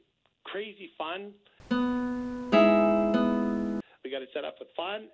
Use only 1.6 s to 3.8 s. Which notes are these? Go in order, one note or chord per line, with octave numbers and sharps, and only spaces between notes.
B3
G#3 D#4 E4 G#4 E5
B3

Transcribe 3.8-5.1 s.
We got it set up with fun